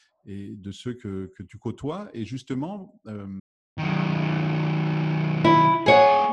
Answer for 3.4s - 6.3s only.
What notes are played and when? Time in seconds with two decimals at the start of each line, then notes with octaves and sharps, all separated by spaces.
3.79 D#3 F#3
5.44 E4
5.86 A#3 G#4 C#5 F#5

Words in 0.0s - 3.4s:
et de ceux que, que, tu côtoies. Et justement,